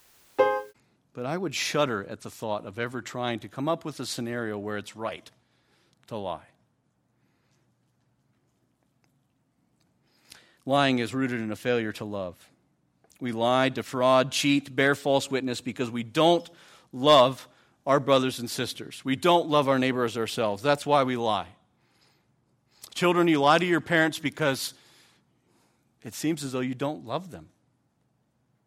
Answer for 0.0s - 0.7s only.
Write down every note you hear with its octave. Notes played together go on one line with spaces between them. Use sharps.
G#4 C5